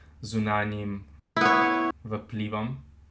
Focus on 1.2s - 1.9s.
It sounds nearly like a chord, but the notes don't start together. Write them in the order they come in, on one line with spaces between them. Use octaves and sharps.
E4 B3 C#5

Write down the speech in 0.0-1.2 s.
zunanjim